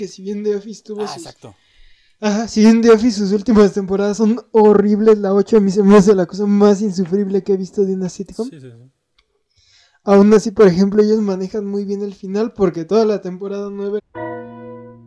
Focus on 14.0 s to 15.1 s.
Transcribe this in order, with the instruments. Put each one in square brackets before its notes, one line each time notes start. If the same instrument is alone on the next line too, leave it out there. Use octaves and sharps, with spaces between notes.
[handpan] A#2 [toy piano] E4 D#5 F5 [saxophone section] B4